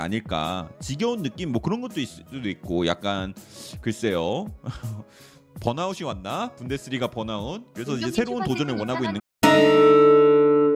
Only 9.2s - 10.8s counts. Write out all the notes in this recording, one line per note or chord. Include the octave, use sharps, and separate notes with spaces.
D3 D#4